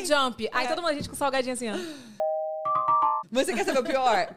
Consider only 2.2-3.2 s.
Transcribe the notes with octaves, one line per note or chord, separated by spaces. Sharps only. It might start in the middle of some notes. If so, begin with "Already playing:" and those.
Already playing: D#5 G5
D6
C6 D#6
A#5 D6
A5 C6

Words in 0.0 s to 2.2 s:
Jump. Aí É. todo mundo, a gente com salgadinho assim, ó.